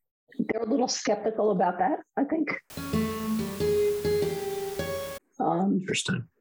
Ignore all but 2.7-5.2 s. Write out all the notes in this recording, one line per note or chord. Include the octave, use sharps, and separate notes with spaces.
C#4
A3
G3
G#4
G#4
G4
C#5